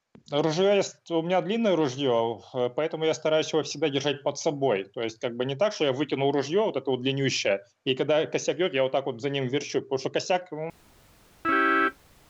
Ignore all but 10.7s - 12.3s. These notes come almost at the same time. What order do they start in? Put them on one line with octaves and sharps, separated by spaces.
E4 C#4 G4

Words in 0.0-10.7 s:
Ружье, у меня длинное ружье, э, поэтому я стараюсь его всегда держать под собой. То есть как бы не так, что я выкинул ружье, вот это вот длиннющее, и когда косяк идет, я вот так вот за ним верчу, потому что косяк